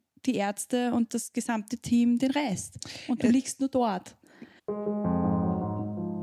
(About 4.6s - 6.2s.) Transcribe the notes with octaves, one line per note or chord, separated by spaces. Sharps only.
G#3
G#3
F2
G#2
F#3
G#2
G#2
F3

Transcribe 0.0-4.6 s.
die Ärzte und das gesamte Team den Rest. Und du äh, liegst nur dort.